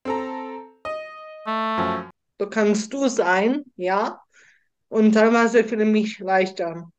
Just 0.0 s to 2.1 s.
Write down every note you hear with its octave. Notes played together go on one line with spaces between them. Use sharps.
C4 A4 A#5
D#5
A3
F#2 F3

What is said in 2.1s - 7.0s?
du kannst du sein, ja. Und teilweise ich mich leichter.